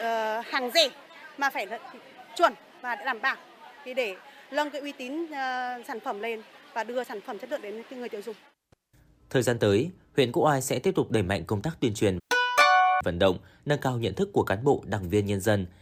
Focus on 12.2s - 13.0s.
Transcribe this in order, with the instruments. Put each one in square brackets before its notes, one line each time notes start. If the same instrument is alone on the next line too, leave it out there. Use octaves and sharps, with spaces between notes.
[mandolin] B4
D5 F#5 C#6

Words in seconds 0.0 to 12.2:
hàng rẻ mà phải là chuẩn và đảm bảo thì để nâng cái uy tín uh, sản phẩm lên và đưa sản phẩm chất lượng đến người tiêu dùng. Thời gian tới, huyện Quốc Oai sẽ tiếp tục đẩy mạnh công tác tuyên truyền